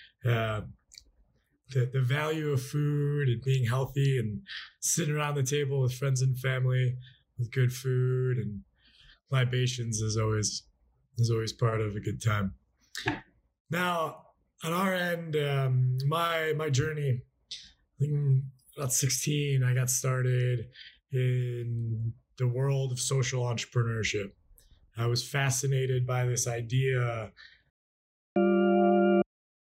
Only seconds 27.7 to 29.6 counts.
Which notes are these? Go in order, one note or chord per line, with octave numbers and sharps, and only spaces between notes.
G3 F4 D5 F5